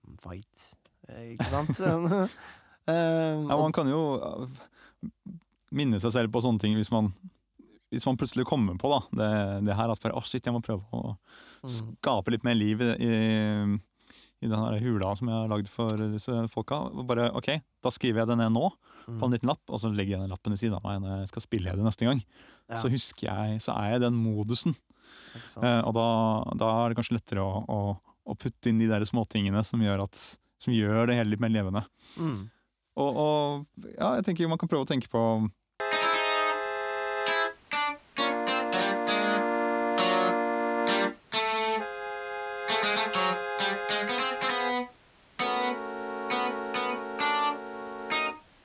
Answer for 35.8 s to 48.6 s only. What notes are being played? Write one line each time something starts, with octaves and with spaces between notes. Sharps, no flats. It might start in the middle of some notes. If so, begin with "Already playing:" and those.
Already playing: G#4 C5 E5 A5
D#4
E4
D#4
E4
D4
A#3 C#4 D4 F4
C4
F#3
G3
G#3
F#3
G3
A3
G#4 C5 F5 G#5
A3
G#3
A3
F#3
G3
G#3
B3
C4
C4
B3
A3 B3 C#4 F#4 A#4
B3
B3
D4
D#4